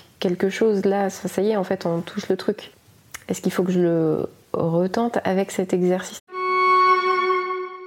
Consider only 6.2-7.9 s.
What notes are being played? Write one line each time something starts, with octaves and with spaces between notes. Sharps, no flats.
F#4 C#6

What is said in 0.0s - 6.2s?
quelque chose? Là Ça y est, en fait, on touche le truc. Est-ce qu'il faut que je le retente avec cet exercice?